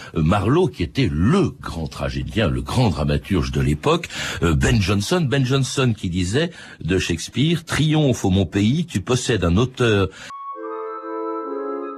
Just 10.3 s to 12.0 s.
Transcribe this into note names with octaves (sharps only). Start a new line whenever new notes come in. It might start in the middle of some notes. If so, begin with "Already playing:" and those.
Already playing: C#6
E4 A4 C5
D6
D#6
E6
E4 A4 C5
C#4 F4 G#4 C#5
D#6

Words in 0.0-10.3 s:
Euh, Marlowe, qui était le grand tragédien, le grand dramaturge de l'époque, euh, Ben Jonson, Ben Jonson qui disait de Shakespeare, Triomphe ô mon pays, tu possèdes un auteur